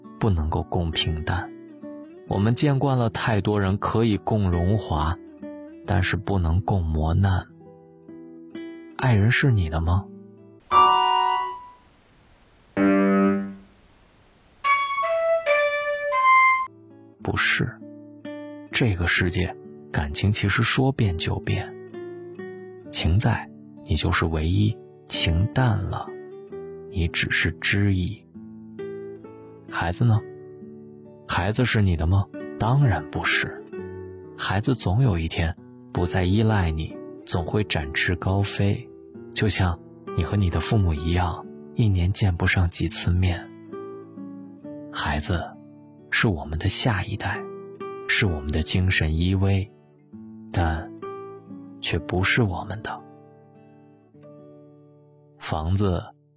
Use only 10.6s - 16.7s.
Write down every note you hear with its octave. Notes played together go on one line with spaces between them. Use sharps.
F#4 A#5 B5 D6
G2
C#6
E5
D5
C6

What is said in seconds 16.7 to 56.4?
不是。这个世界，感情其实说变就变。情在，你就是唯一；情淡了，你只是知意。孩子呢？孩子是你的吗？当然不是。孩子总有一天不再依赖你，总会展翅高飞，就像你和你的父母一样，一年见不上几次面。孩子，是我们的下一代，是我们的精神依偎，但却不是我们的。房子、